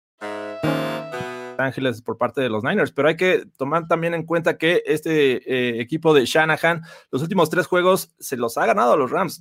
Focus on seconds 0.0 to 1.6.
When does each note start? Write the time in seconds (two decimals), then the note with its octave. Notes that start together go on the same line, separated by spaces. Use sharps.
0.21 G#2 E5
0.63 G#2 D#3 F3 A#3 C#4
1.12 B2 B3